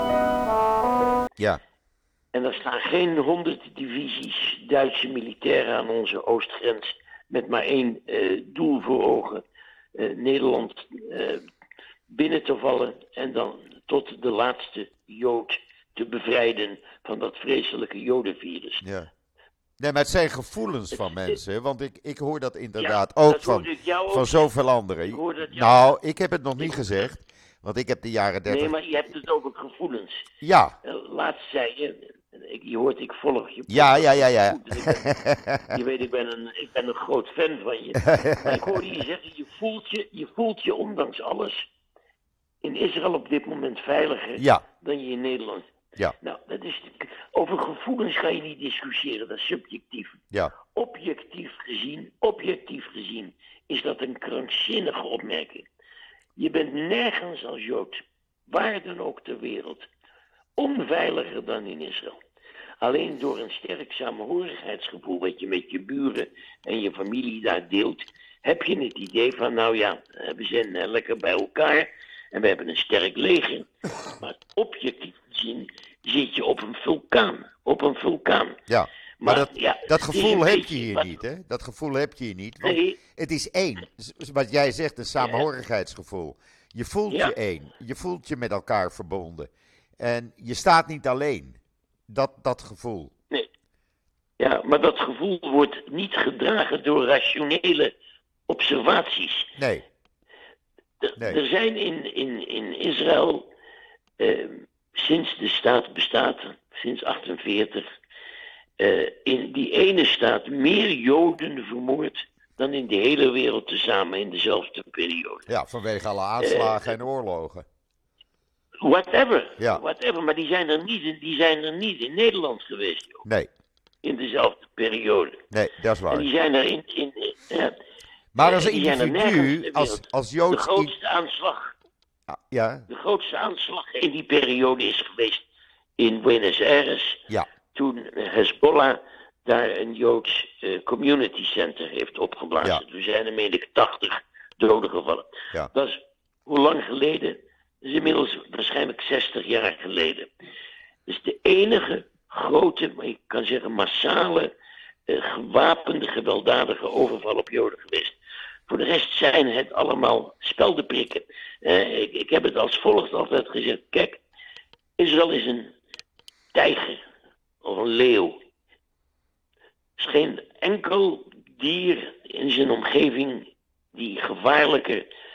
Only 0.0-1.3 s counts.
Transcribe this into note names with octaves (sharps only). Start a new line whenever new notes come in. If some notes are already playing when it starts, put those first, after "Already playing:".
Already playing: B3 E5 F#5
D#5
A3
B3 C5
B4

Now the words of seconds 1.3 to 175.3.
Ja, En er staan geen honderd divisies Duitse militairen aan onze oostgrens met maar één eh, doel voor ogen. eh, Nederland eh, binnen te vallen en dan tot de laatste Jood te bevrijden van dat vreselijke Jodenvirus. ja. Nee, maar het zijn gevoelens van mensen. Want ik, ik hoor dat inderdaad Ja, ook dat van, ook van zoveel anderen. Ik Nou, ik heb het nog niet gezegd. Want ik heb de jaren 30. Nee, maar je hebt het over gevoelens. Ja, Eh, Laatst zei je, ik, je hoort, ik volg je. ja, ja, ja, ja. goed, ben- je weet, ik ben, een, ik ben een groot fan van je. Maar ik hoorde je zeggen, je voelt je, je voelt je ondanks alles in Israël op dit moment veiliger Ja, dan je in Nederland. Ja, Nou, dat is, over gevoelens ga je niet discussiëren, dat is subjectief. ja. Objectief gezien, objectief gezien, is dat een krankzinnige opmerking. Je bent nergens als Jood, waar dan ook ter wereld, onveiliger dan in Israël. Alleen door een sterk samenhorigheidsgevoel wat je met je buren en je familie daar deelt, heb je het idee van, nou ja, we zijn lekker bij elkaar en we hebben een sterk leger. Maar objectief gezien zit je op een vulkaan. Op een vulkaan. Ja, maar, dat, ja, dat gevoel heb je hier wat- niet, hè? Dat gevoel heb je hier niet. Want Nee. het is één. Wat jij zegt, een samenhorigheidsgevoel. Je voelt Ja. je één. Je voelt je met elkaar verbonden. En je staat niet alleen. Dat, dat gevoel. Nee. Ja, maar dat gevoel wordt niet gedragen door rationele observaties. Nee, Er- Nee. Er zijn in, in, in Israël eh, sinds de staat bestaat, sinds 48, eh, in die ene staat meer Joden vermoord dan in de hele wereld tezamen in dezelfde periode. ja, vanwege alle aanslagen en oorlogen. Whatever, Ja. whatever, maar die zijn er niet, in- die zijn er niet in Nederland geweest, joh, Nee, in dezelfde periode. nee, dat is En die waar. zijn er in, in, in- ja, Maar als er individu, als, als de Joods... i- grootste aanslag Ah, Ja, De grootste aanslag in die periode is geweest in Buenos Aires. ja, Toen Hezbollah daar een Joods eh, community center heeft opgeblazen. Ja. Toen zijn er, meen ik, 80 doden gevallen. Ja. Dat is hoe lang geleden? Dat is inmiddels waarschijnlijk 60 jaar geleden. Dus de enige grote, maar ik kan zeggen massale, eh, gewapende, gewelddadige overval op Joden geweest. Voor de rest zijn het allemaal speldenprikken. Eh, ik, ik heb het als volgt altijd gezegd. Kijk, Israël is een tijger of een leeuw. Er is geen enkel dier in zijn omgeving die gevaarlijker,